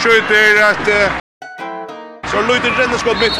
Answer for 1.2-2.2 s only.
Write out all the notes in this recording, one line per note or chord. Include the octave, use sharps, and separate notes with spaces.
F#5
F2 F#3 A3 E4 C5 G5
A#3 D#4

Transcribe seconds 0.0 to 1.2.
skjuter ett